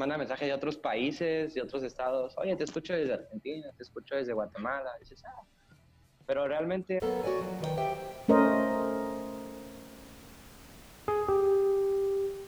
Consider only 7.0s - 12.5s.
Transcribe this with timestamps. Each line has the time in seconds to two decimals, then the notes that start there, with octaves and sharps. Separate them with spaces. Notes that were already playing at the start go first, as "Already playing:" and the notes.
7.02 F#3 A#3 B3 A4
7.23 F#4 A#4 C#5 D5 G#5
7.39 F3 F#3
7.61 D#3 B4 D5 G5
7.77 G4 C5 E5 G5
8.28 A3 C#4 A#4 C5 D#5
11.08 G#4
11.29 G4